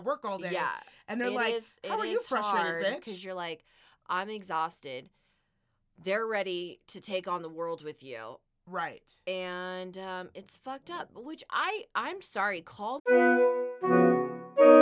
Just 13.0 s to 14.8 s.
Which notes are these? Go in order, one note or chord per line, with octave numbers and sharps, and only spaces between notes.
B3 F4 B4
C#3 F3 B3 F#4
B3 D#4 A#4 C#5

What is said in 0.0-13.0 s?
work all day. Yeah. And they're It like, is- How are you frustrated, bitch? Because you're like, I'm exhausted. They're ready to take on the world with you. Right. and um, it's fucked up. Which I I'm sorry, call